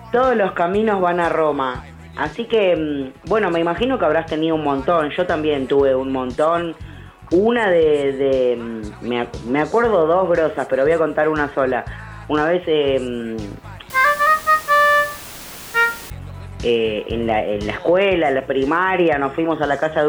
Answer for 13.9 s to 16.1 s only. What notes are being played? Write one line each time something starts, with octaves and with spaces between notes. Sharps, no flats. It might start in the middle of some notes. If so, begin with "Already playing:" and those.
C5
D5
D5
D#5
D#5
D5
A#4